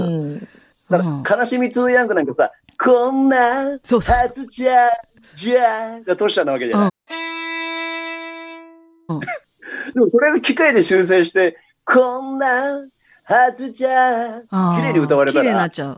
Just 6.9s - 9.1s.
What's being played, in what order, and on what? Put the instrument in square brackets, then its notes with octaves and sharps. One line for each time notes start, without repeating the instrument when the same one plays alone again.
[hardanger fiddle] E4 E5